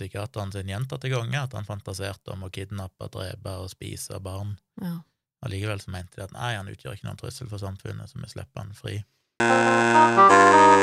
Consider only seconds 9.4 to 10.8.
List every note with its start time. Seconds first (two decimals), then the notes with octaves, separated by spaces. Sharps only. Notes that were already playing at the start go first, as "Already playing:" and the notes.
Already playing: A#2
9.49 C4
9.65 C4
9.94 D#4
10.16 G3 G4
10.29 G2 F4
10.53 D#4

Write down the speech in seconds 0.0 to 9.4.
psykiateren sin gjentatte ganger at han fantaserte om å kidnappe, drepe og spise barn. ja. Allikevel så mente de at nei, han utgjør ikke noen trussel for samfunnet, så vi slipper han fri.